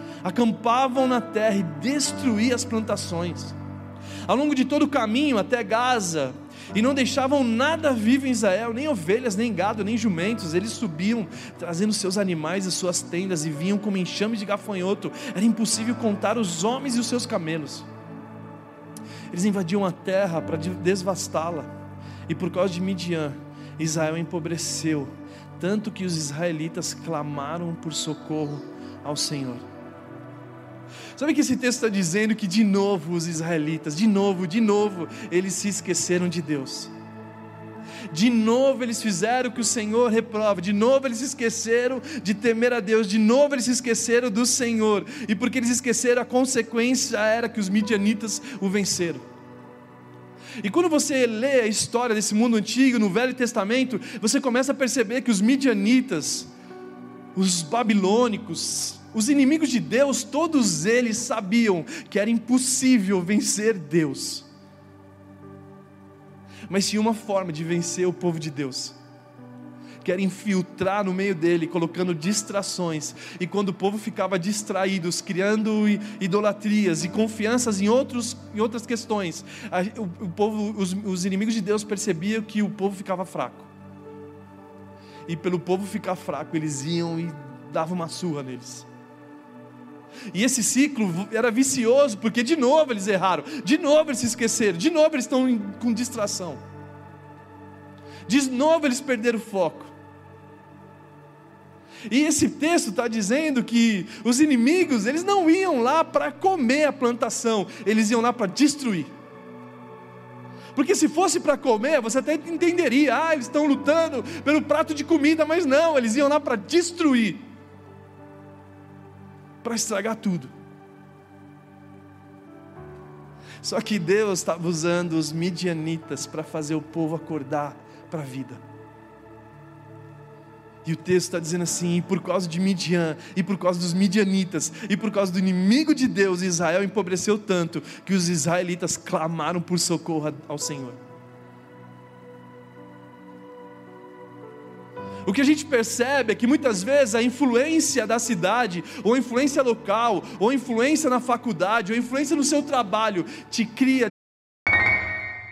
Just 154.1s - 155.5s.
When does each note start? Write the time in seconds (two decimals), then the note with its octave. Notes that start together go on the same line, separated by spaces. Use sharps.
154.67 C#7
154.73 A#6
154.80 C7
154.86 C#7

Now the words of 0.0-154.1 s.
acampavam na terra e destruíam as plantações. Ao longo de todo o caminho até Gaza, e não deixavam nada vivo em Israel, nem ovelhas, nem gado, nem jumentos. Eles subiam, trazendo seus animais e suas tendas, e vinham como enxames de gafanhoto. Era impossível contar os homens e os seus camelos. Eles invadiam a terra para devastá-la, e por causa de Midian, Israel empobreceu, tanto que os israelitas clamaram por socorro ao Senhor. Sabe que esse texto está dizendo que de novo os israelitas, de novo, de novo, eles se esqueceram de Deus. De novo eles fizeram o que o Senhor reprova, de novo eles se esqueceram de temer a Deus, de novo eles se esqueceram do Senhor, e porque eles esqueceram, a consequência era que os midianitas o venceram. E quando você lê a história desse mundo antigo, no Velho Testamento, você começa a perceber que os midianitas, os babilônicos, os inimigos de Deus, todos eles sabiam que era impossível vencer Deus. Mas tinha uma forma de vencer o povo de Deus que era infiltrar no meio dele, colocando distrações. E quando o povo ficava distraído, criando idolatrias e confianças em, outros, em outras questões, o, povo, os, os inimigos de Deus percebiam que o povo ficava fraco. E pelo povo ficar fraco, eles iam e davam uma surra neles. E esse ciclo era vicioso, porque de novo eles erraram, de novo eles se esqueceram, de novo eles estão com distração. De novo eles perderam o foco. E esse texto está dizendo que os inimigos, eles não iam lá para comer a plantação, eles iam lá para destruir. Porque se fosse para comer, você até entenderia, ah, eles estão lutando pelo prato de comida, mas não, eles iam lá para destruir, para estragar tudo. Só que Deus estava usando os midianitas para fazer o povo acordar para a vida. E o texto está dizendo assim: e por causa de Midian, e por causa dos midianitas, e por causa do inimigo de Deus, Israel empobreceu tanto que os israelitas clamaram por socorro ao Senhor. O que a gente percebe é que muitas vezes a influência da cidade, ou a influência local, ou a influência na faculdade, ou a influência no seu trabalho, te cria